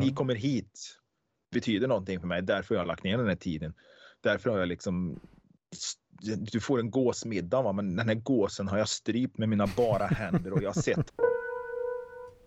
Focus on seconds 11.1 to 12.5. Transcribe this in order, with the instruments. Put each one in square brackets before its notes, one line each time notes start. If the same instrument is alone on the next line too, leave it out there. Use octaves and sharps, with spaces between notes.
[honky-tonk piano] A#4 B4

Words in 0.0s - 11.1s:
ni kommer hit betyder någonting för mig. Därför har jag lagt ner den här tiden. Därför har jag liksom du får en gåsmiddag, va? men den här gåsen har jag strypt med mina bara händer och jag har sett